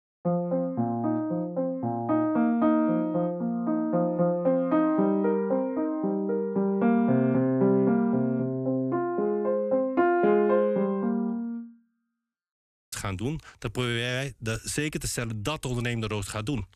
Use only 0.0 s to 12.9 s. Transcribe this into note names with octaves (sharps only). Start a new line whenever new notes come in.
F3
C4
A#2
D#4
F3
C4
A#2
D#4
A#3
D#4
F3
F3
A#3
D#4
F3
F3
C4
D#4
G3
A#4
C4
D#4
G3
A#4
G3
A#3
C3
C3
G3
A#3
C3
C3
C4
F4
G#3
C5
C4
F4
G#3
C5
G3
A#3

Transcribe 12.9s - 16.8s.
het gaan doen, dan proberen wij de, zeker te stellen dat de ondernemer dat ook gaat doen.